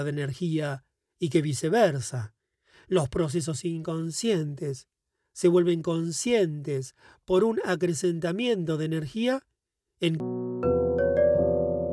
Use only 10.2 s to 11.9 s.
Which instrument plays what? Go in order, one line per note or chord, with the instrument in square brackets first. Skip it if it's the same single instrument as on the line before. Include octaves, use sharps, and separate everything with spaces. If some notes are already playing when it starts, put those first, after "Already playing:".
Already playing: [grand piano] B2 F#3 B3
[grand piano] E2 C3 F3 [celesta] B4
[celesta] C#5
D5
[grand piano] E2 C3 F3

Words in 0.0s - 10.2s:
de energía y que viceversa, los procesos inconscientes se vuelven conscientes por un acrecentamiento de energía en